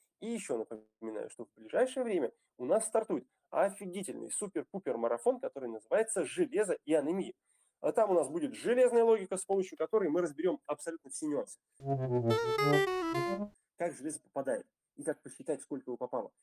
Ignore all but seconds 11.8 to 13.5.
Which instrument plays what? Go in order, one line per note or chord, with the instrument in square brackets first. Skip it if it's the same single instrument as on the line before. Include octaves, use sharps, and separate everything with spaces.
[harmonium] C#3
C3
B2
A#2
[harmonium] A2 [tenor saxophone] A4
[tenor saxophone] A#4
[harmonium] B2 [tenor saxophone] A4
[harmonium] D3 [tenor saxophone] G#4
[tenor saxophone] G4
F#4
E4
[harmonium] C#3 [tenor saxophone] F4
[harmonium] G3
G#3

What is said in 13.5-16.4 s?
Как железо попадает и как посчитать, сколько его попало.